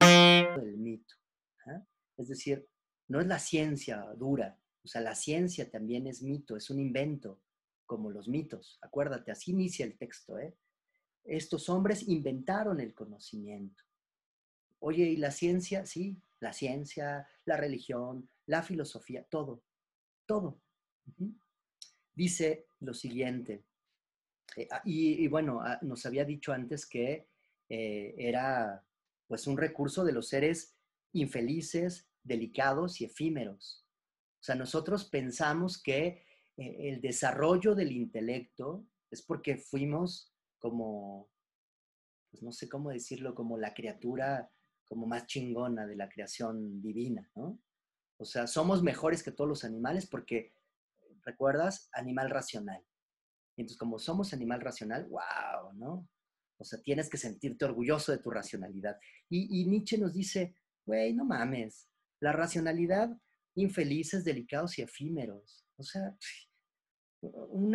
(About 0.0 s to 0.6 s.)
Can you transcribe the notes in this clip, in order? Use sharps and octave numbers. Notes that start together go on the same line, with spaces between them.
F3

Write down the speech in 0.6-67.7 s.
del mito. ¿ah? Es decir, no es la ciencia dura, o sea, la ciencia también es mito, es un invento, como los mitos. Acuérdate, así inicia el texto. ¿eh? Estos hombres inventaron el conocimiento. Oye, ¿y la ciencia? Sí, la ciencia, la religión, la filosofía, todo, todo. Dice lo siguiente, eh, ah, y, bueno, ah, nos había dicho antes que eh, era pues un recurso de los seres infelices, delicados y efímeros. O sea, nosotros pensamos que el desarrollo del intelecto es porque fuimos como, pues no sé cómo decirlo, como la criatura como más chingona de la creación divina, ¿no? O sea, somos mejores que todos los animales porque, ¿recuerdas? Animal racional. Y entonces, como somos animal racional, wow, ¿no? O sea, tienes que sentirte orgulloso de tu racionalidad. Y, Nietzsche nos dice, güey, no mames, la racionalidad infelices, delicados y efímeros. O sea, un